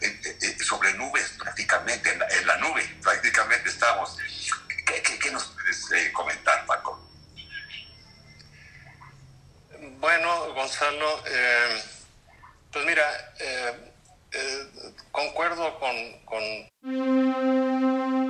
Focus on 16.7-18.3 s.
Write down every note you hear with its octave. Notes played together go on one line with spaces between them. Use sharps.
C4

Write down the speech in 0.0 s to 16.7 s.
sobre nubes prácticamente, en la, nube prácticamente estamos. ¿Qué, nos puedes eh, comentar, Paco? Bueno, Gonzalo, eh, pues mira, concuerdo con, con,